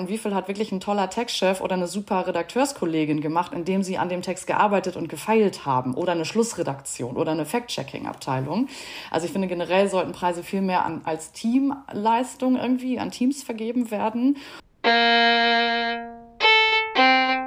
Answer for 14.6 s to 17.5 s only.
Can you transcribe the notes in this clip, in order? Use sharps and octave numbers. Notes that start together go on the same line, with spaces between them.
A#3
A4
C4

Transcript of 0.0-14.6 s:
und wie viel hat wirklich ein toller Textchef oder eine super Redakteurskollegin gemacht, indem sie an dem Text gearbeitet und gefeilt haben oder eine Schlussredaktion oder eine Fact-Checking-Abteilung. Also ich finde generell sollten Preise viel mehr an, als Teamleistung irgendwie an Teams vergeben werden